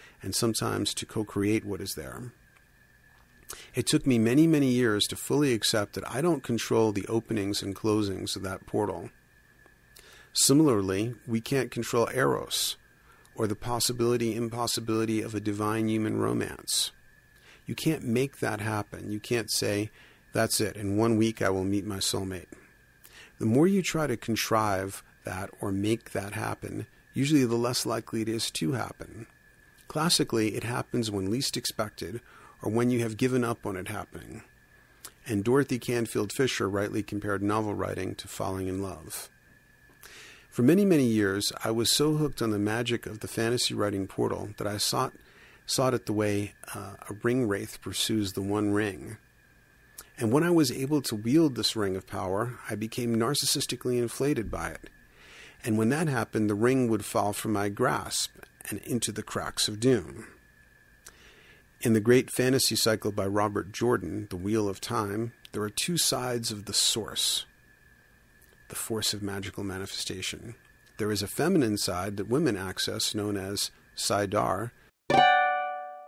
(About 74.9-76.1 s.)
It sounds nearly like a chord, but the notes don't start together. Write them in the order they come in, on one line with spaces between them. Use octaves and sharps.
D5 G5 F#5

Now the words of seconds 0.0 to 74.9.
and sometimes to co create what is there. It took me many, many years to fully accept that I don't control the openings and closings of that portal. Similarly, we can't control Eros, or the possibility impossibility of a divine human romance. You can't make that happen. You can't say, that's it, in one week I will meet my soulmate. The more you try to contrive that or make that happen, usually the less likely it is to happen. Classically, it happens when least expected or when you have given up on it happening. And Dorothy Canfield Fisher rightly compared novel writing to falling in love. For many, many years, I was so hooked on the magic of the fantasy writing portal that I sought, sought it the way uh, a ring wraith pursues the one ring. And when I was able to wield this ring of power, I became narcissistically inflated by it. And when that happened, the ring would fall from my grasp and into the cracks of doom. In the great fantasy cycle by Robert Jordan, The Wheel of Time, there are two sides of the source the force of magical manifestation. There is a feminine side that women access known as saidar,